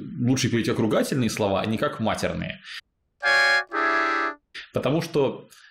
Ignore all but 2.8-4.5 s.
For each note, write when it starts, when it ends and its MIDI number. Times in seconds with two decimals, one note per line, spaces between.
3.24 3.58 66
3.24 3.58 73
3.24 3.58 74
3.24 3.58 77
3.24 3.58 79
3.24 3.58 80
3.72 4.26 62
3.72 4.26 64
3.72 4.26 67
3.72 4.26 68
3.72 4.26 73
3.72 4.26 76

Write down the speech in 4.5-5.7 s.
Потому что